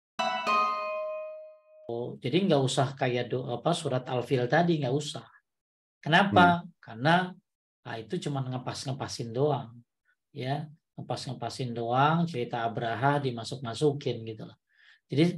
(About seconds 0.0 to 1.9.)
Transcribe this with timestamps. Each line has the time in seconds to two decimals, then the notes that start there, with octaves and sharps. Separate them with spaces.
0.19 E5 F#5 B5
0.47 D#5 C6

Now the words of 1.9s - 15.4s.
jadi nggak usah kayak doa apa surat al-fil tadi nggak usah kenapa hmm. karena nah, itu cuma ngepas-ngepasin doang ya ngepas-ngepasin doang cerita Abraha dimasuk-masukin gitu loh Jadi